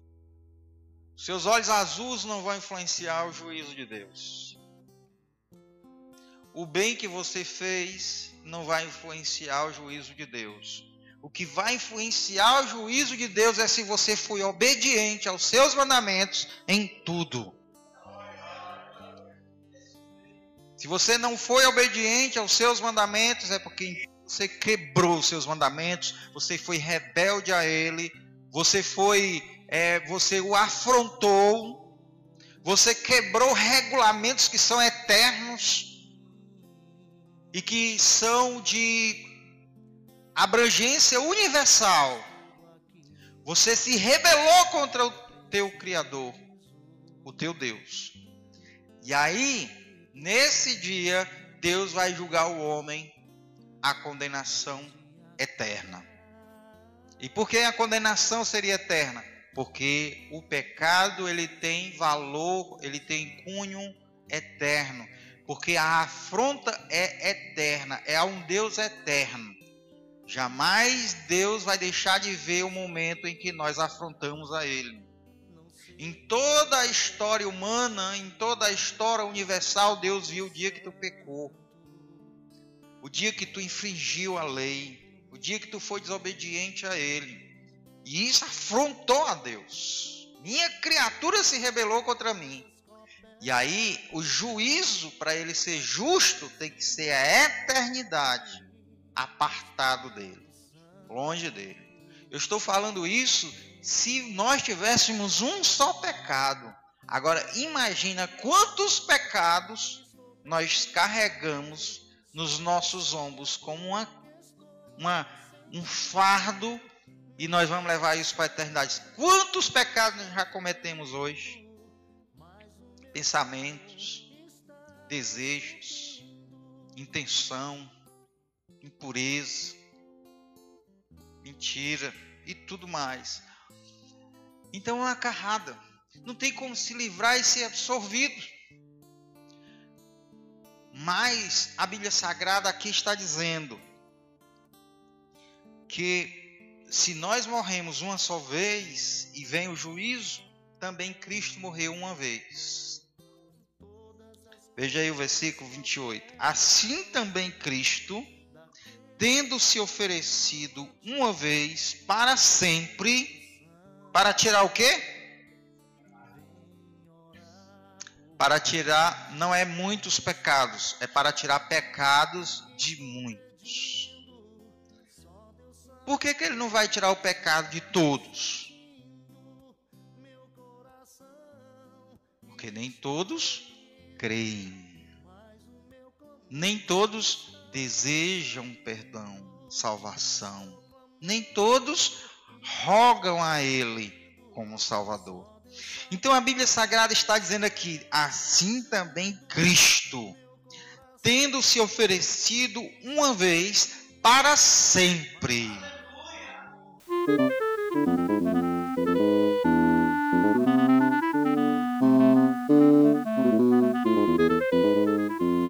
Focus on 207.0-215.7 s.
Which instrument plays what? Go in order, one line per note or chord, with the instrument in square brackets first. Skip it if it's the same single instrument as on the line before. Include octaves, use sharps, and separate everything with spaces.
[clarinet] F4
[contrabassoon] D3 [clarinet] G#4
[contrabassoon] C3 [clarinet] D5
[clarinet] C5
A4
G#4
F4
[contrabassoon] D3 [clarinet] E4
[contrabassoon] F2 [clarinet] B3
[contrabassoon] F2 [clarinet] C4
[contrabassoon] G#2 [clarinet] E4
[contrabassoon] F2
[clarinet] A3
[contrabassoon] F2 [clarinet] B3
[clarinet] C4
[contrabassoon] F2 [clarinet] B4
[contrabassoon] F2 [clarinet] A4
[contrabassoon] G#2 [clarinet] B4
[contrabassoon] E2 [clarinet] D4
[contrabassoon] F2
G#2
B2
[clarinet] A3
[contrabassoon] C3 [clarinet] B3
[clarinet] B3
C4
D4
D4
E4
[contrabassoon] D3 [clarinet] D4
[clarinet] C4
B3
[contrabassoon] C3 [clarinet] A3
[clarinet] A3
B3
[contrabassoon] D3 [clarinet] B3
[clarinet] C4
C4
A3
B3
A3
[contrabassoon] C3
B2
A2
B2
[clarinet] B3
A3
B3
[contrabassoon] A2 [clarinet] F4
[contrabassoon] G#2
E2
[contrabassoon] E2 [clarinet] G#4
[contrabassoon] E2 [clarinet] A4
[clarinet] C5
[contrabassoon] F2 [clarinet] B4
[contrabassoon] G#2
G#2
[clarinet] A4
G#4
E4
[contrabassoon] F2 [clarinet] F4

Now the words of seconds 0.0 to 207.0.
seus olhos azuis não vão influenciar o juízo de Deus. O bem que você fez não vai influenciar o juízo de Deus. O que vai influenciar o juízo de Deus é se você foi obediente aos seus mandamentos em tudo. Se você não foi obediente aos seus mandamentos, é porque você quebrou os seus mandamentos, você foi rebelde a Ele, você foi, é, você o afrontou, você quebrou regulamentos que são eternos e que são de abrangência universal. Você se rebelou contra o teu Criador, o teu Deus. E aí, nesse dia, Deus vai julgar o homem a condenação eterna. E por que a condenação seria eterna? Porque o pecado ele tem valor, ele tem cunho eterno porque a afronta é eterna, é a um Deus eterno. Jamais Deus vai deixar de ver o momento em que nós afrontamos a Ele. Em toda a história humana, em toda a história universal, Deus viu o dia que tu pecou, o dia que tu infringiu a lei, o dia que tu foi desobediente a Ele. E isso afrontou a Deus. Minha criatura se rebelou contra mim. E aí, o juízo, para ele ser justo, tem que ser a eternidade apartado dele, longe dele. Eu estou falando isso se nós tivéssemos um só pecado. Agora, imagina quantos pecados nós carregamos nos nossos ombros como uma, uma, um fardo e nós vamos levar isso para a eternidade. Quantos pecados nós já cometemos hoje? pensamentos, desejos, intenção, impureza, mentira e tudo mais. Então é uma carrada. Não tem como se livrar e ser absorvido. Mas a Bíblia Sagrada aqui está dizendo que se nós morremos uma só vez e vem o juízo, também Cristo morreu uma vez. Veja aí o versículo 28. Assim também Cristo, tendo se oferecido uma vez para sempre, para tirar o quê? Para tirar, não é muitos pecados, é para tirar pecados de muitos. Por que, que ele não vai tirar o pecado de todos? Porque nem todos creem. Nem todos desejam perdão, salvação. Nem todos rogam a Ele como Salvador. Então a Bíblia Sagrada está dizendo aqui: assim também Cristo, tendo se oferecido uma vez para sempre.